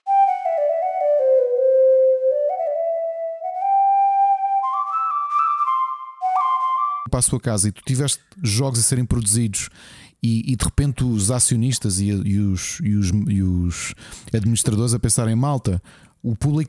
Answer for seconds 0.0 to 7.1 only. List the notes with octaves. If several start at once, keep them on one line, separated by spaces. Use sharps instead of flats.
G5
F#5
E5
D5
E5
F#5
D5
C5
B4
C5
D5
F#5
E5
D5
E5
F#5
F#5
G5
C6
D6
D6
E6
D6
D6
E6
D6
D6
C6
F#5
D6
C6
C6
D6